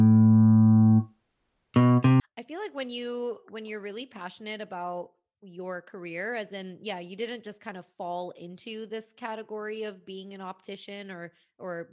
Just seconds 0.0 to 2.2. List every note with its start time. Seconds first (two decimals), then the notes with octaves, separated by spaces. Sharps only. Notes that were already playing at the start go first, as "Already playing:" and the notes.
Already playing: A2
1.76 B2
2.04 C3